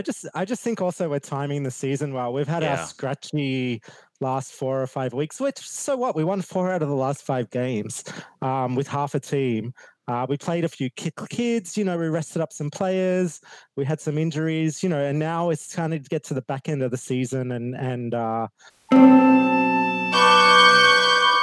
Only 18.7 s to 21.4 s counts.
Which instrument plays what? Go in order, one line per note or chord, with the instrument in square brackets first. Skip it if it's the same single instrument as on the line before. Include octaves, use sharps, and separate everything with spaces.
[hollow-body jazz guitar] B1 C4 [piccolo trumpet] A5
[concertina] B4 D6 [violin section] C#6 G6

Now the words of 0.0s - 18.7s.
I just I just think also we're timing the season well. We've had yeah. our scratchy last four or five weeks. Which so what? We won four out of the last five games um, with half a team. Uh, we played a few kids, you know, we rested up some players, we had some injuries, you know, and now it's kind of get to the back end of the season and and uh,